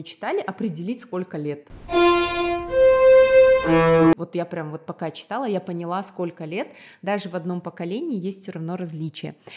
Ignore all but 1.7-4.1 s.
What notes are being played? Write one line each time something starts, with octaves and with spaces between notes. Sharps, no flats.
F4
C5
E3